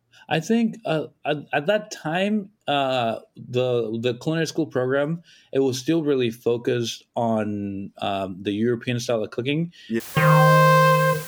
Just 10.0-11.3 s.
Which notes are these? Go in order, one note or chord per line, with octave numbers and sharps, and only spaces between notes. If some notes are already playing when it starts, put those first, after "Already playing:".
D#3 C5